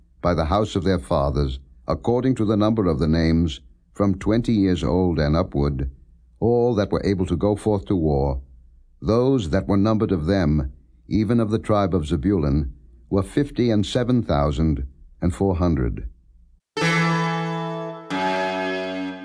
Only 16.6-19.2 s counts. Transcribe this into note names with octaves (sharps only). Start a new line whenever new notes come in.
E3 A4
F#2